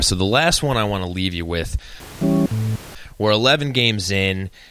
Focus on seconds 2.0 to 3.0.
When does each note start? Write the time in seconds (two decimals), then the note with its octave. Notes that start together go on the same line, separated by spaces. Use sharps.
2.21 E3 G3 C#4
2.51 A2